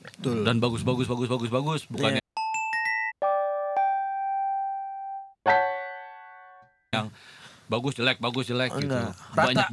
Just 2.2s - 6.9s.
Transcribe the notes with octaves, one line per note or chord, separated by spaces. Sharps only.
A5
E7
A#6
B6
D5 G5 D6
G5
C#5 F#5 A5 G6 B6